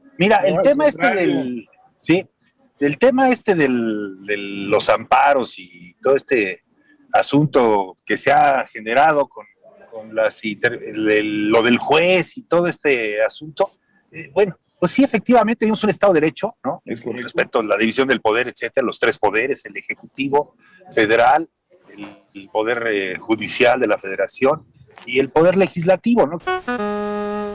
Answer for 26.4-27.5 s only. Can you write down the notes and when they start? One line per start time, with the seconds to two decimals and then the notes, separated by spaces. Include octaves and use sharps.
26.47 F#4
26.68 B3
26.79 G#3